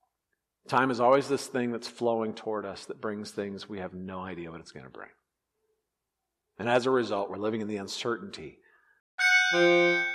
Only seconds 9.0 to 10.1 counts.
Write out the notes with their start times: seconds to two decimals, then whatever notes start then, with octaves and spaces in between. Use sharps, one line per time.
9.19 F#5 F#6 G6 C#7
9.53 F3 G5